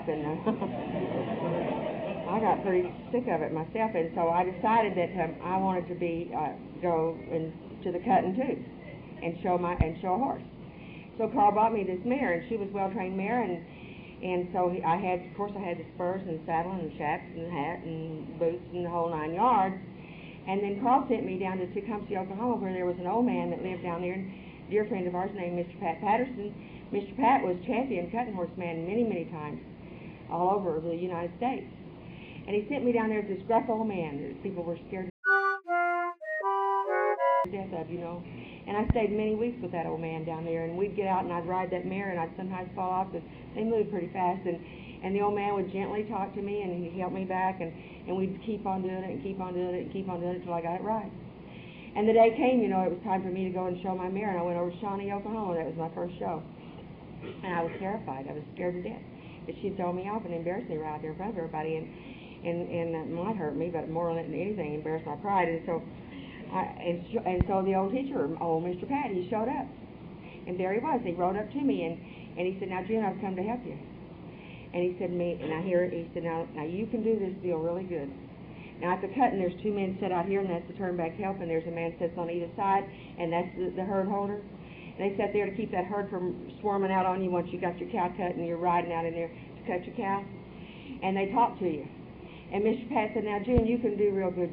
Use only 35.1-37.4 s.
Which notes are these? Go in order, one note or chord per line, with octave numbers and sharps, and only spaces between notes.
G4 D6 F#6
F4
D#5
G4 B5
F#4 G#4 C5 D5
C#5 E5 F5 B5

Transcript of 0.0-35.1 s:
And uh, I got pretty sick of it myself, and so I decided that um, I wanted to be uh, go into the cutting too, and show my and show a horse. So Carl bought me this mare, and she was well trained mare, and and so I had, of course, I had the spurs and the saddle and the chaps and the hat and boots and the whole nine yards. And then Carl sent me down to Tecumseh, Oklahoma, where there was an old man that lived down there. And, dear friend of ours named Mr. Pat Patterson. Mr. Pat was champion cutting horse man many, many times all over the United States. And he sent me down there to this gruff old man that people were scared